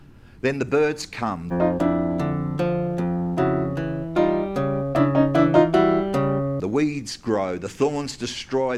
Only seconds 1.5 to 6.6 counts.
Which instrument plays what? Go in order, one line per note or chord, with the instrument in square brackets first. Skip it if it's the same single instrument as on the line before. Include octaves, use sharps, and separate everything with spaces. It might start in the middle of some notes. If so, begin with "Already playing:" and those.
Already playing: [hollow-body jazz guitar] F2 F3
[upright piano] D#4 F4
[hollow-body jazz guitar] F2 [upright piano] D4 E4
[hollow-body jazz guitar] D3
F3
F2
[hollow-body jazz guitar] C#3 [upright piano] E4 F#4
[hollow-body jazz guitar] E3
[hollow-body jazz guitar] G3 [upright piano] D#4 F4
[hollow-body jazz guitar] C#3
[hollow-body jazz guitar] C#3 [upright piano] D4 E4
[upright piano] C#4 D#4
[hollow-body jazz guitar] E3 [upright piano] D4 E4
[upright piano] D#4 F4
[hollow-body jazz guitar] G3 [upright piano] E4 F#4
[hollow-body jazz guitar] C#3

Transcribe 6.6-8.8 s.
the weeds grow, the thorns destroy